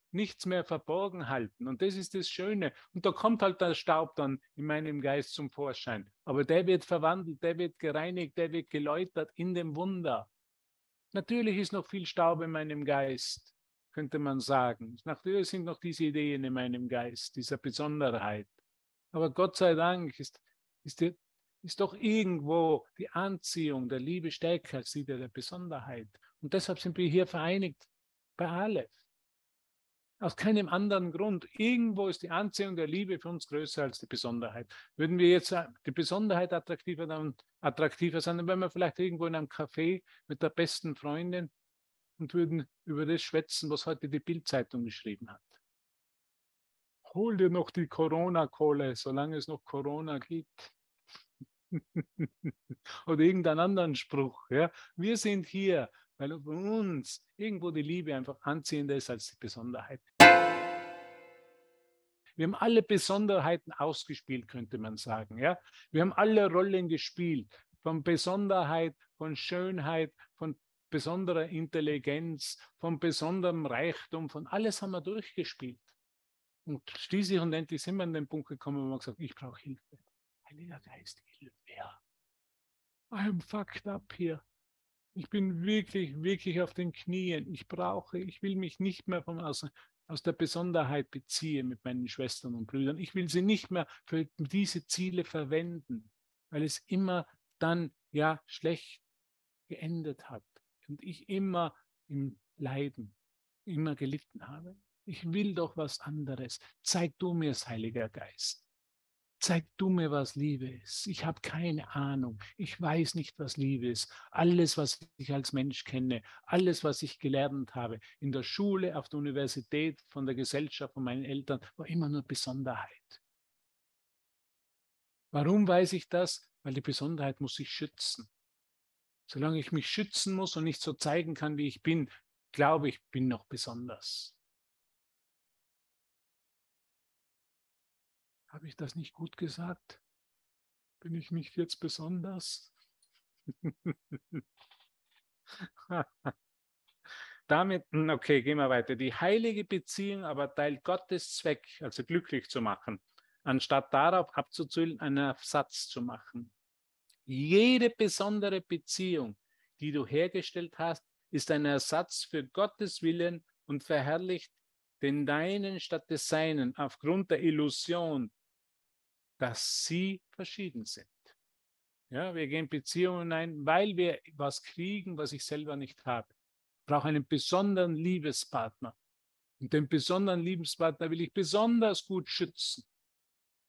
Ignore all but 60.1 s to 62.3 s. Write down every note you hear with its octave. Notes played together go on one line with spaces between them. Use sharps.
F4 A4 B4 C5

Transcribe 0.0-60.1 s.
nichts mehr verborgen halten. Und das ist das Schöne. Und da kommt halt der Staub dann in meinem Geist zum Vorschein. Aber der wird verwandelt, der wird gereinigt, der wird geläutert in dem Wunder. Natürlich ist noch viel Staub in meinem Geist, könnte man sagen. Natürlich sind noch diese Ideen in meinem Geist, dieser Besonderheit. Aber Gott sei Dank ist, ist ist doch irgendwo die Anziehung der Liebe stärker als die der Besonderheit. Und deshalb sind wir hier vereinigt bei Aleph. Aus keinem anderen Grund. Irgendwo ist die Anziehung der Liebe für uns größer als die Besonderheit. Würden wir jetzt die Besonderheit attraktiver, dann attraktiver sein, dann wären wir vielleicht irgendwo in einem Café mit der besten Freundin und würden über das schwätzen, was heute die Bildzeitung geschrieben hat. Hol dir noch die Corona-Kohle, solange es noch Corona gibt. Oder irgendeinen anderen Spruch. Ja? Wir sind hier, weil für uns irgendwo die Liebe einfach anziehender ist als die Besonderheit.